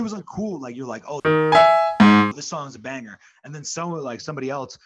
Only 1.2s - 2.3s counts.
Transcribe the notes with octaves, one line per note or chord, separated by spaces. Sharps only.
D#3
E5 G#5
G#2